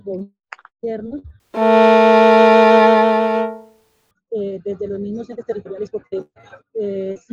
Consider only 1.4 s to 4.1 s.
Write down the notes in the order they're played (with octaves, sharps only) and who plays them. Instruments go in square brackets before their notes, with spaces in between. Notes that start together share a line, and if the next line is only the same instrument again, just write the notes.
[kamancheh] A3 A#4